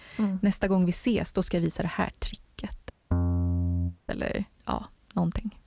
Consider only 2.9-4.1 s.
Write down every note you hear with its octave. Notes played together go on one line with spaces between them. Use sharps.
F2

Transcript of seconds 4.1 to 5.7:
Eller ja, någonting.